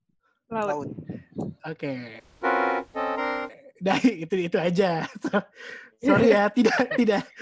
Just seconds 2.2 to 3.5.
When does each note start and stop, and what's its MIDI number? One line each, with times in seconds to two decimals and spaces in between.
2.43 2.78 60
2.43 2.78 61
2.43 2.78 65
2.43 2.78 66
2.43 2.78 70
2.43 2.78 71
2.95 3.15 60
2.95 3.15 61
2.95 3.15 69
2.95 3.15 75
3.17 3.44 60
3.17 3.44 62
3.17 3.44 70
3.17 3.44 82
3.17 3.44 84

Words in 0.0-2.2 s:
Laut. Laut. Oke,